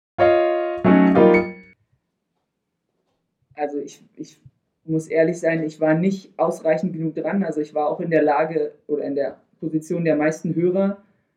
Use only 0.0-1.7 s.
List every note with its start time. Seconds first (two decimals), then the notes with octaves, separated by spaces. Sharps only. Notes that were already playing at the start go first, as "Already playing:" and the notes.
0.18 F4 C#5 D#5 F5
0.84 F#3 A3 C#4 D#4 F#4
1.15 F#3 G3 A#3 D#4 F4 G4
1.34 C#7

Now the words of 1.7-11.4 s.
Also ich, ich muss ehrlich sein, ich war nicht ausreichend genug dran. Also ich war auch in der Lage oder in der Position der meisten Hörer,